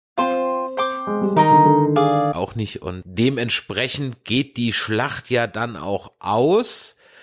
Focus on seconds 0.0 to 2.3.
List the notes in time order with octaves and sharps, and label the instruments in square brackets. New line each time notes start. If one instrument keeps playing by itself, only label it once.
[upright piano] C4 [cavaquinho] F4 C5 G5 C6
[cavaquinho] C5 G5 D6
[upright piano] G#3
G3
[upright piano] D#3 [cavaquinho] D#4 A#4 D#5 A#5
[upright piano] D3
D3
[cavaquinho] G#4 D5 F5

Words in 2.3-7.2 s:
auch nicht und dementsprechend geht die Schlacht ja dann auch aus.